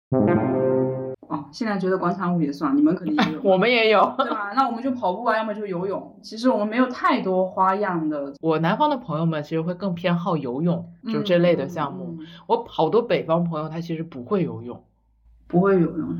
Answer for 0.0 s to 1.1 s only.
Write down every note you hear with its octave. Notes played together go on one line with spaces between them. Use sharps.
C3
G#2
F3
A2
C3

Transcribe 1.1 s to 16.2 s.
哦，现在觉得广场舞也算，你们肯定也有， 我们也有，对吧？那我们就跑步啊，要么就游泳。其实我们没有太多花样的我南方的朋友们其实会更偏好游泳，就这类的项目。我好多北方朋友他其实不会游泳。不会游泳。